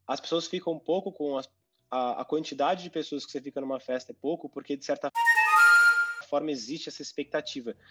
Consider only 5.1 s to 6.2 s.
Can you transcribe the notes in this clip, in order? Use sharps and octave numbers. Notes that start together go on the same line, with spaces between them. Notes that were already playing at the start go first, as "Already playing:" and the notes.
A#5
A#6
A5
D#6
F6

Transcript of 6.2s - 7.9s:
forma existe essa expectativa